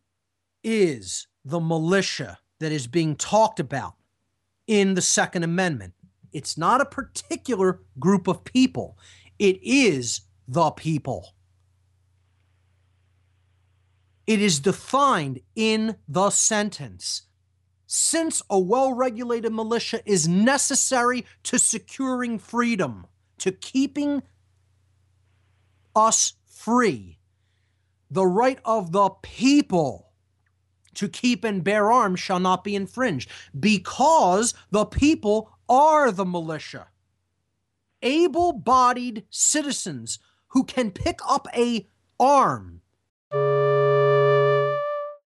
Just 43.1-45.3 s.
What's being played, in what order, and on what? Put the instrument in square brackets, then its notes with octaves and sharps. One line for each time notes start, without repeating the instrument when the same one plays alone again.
[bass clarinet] C#3 [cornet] D5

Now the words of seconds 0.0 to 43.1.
is the militia that is being talked about in the Second Amendment? It's not a particular group of people, it is the people. It is defined in the sentence. Since a well regulated militia is necessary to securing freedom, to keeping us free, the right of the people to keep and bear arms shall not be infringed because the people are the militia. Able bodied citizens who can pick up a arm